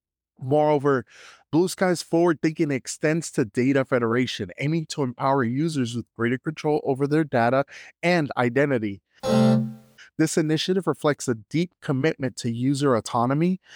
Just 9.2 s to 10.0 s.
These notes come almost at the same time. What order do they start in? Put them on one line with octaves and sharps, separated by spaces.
C4 A2 G3 C3